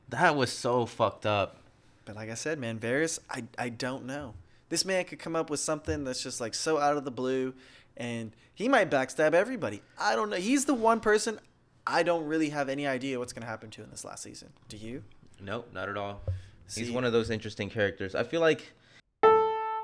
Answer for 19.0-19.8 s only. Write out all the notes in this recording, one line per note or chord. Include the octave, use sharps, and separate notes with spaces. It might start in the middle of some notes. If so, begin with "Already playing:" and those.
A4